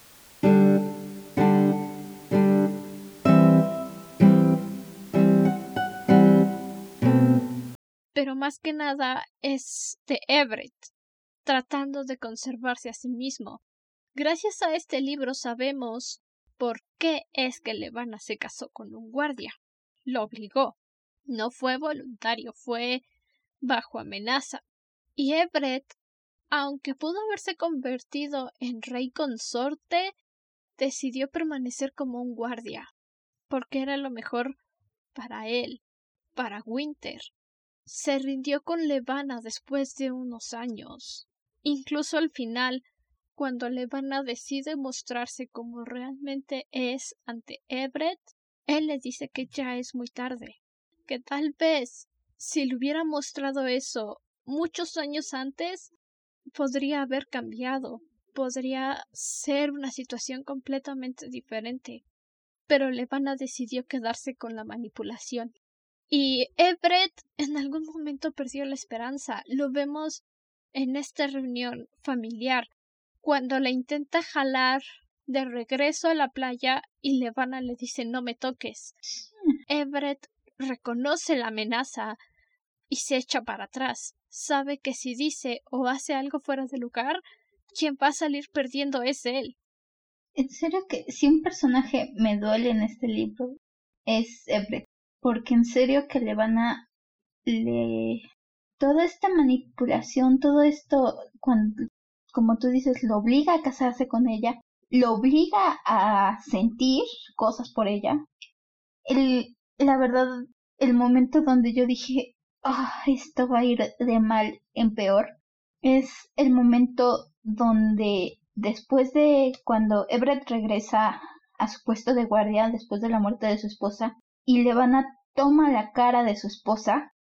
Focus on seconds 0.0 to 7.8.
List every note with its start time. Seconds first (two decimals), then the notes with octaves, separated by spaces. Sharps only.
0.43 D3 G3 D4
1.37 D3 G3 D4 F#5
2.31 D3 G3 D4
3.25 E3 G3 C4 E5
4.20 E3 G3 C4
5.13 E3 G3 C4 E5
5.45 F#5
5.76 F#5
6.08 E3 G3 C4 F#5
7.02 B2 A3 C4